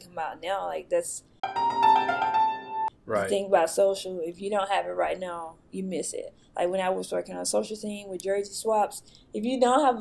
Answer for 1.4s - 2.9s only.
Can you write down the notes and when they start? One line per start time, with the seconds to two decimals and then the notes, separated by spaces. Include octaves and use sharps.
1.43 G5
1.56 A#5
1.70 A#5
1.83 A5
1.96 G5
2.08 F5
2.22 G5
2.34 A5